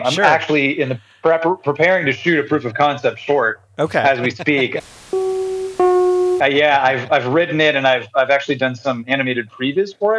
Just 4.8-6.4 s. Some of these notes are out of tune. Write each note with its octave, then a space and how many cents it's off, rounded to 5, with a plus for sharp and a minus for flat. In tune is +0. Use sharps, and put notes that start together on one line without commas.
F#4 +35
F#4 -35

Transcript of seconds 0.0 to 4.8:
I'm Sure. actually in the prep, preparing to shoot a proof of concept short Okay. as we speak.